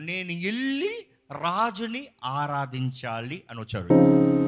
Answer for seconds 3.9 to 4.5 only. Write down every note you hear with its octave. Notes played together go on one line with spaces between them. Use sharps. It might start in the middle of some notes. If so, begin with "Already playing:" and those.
Already playing: C#3 F3 C4 D#4